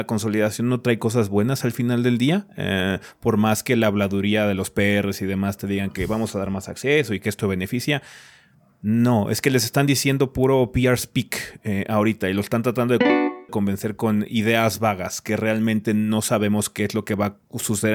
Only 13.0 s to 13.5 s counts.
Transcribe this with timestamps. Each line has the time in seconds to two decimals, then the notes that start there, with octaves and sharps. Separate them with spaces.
13.01 B3
13.05 D4
13.10 F#4